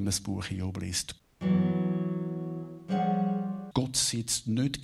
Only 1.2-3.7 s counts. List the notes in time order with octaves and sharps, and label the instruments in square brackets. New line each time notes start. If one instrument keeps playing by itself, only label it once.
[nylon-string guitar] E3 F#3 B3
F3 G3 G#4 C#5 D5 F#5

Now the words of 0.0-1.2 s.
das Buch Hiob liest.